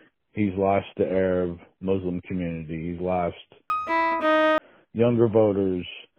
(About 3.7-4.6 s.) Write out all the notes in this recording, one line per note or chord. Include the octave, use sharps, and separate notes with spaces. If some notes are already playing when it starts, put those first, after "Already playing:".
Already playing: D#6
E4
D#4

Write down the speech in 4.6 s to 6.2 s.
younger voters,